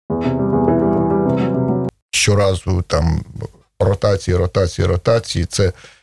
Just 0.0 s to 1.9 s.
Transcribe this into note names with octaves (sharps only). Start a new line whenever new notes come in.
E2
C3
G3
E2
E3
G3
E3
G3
C3
F#3
C3
F#3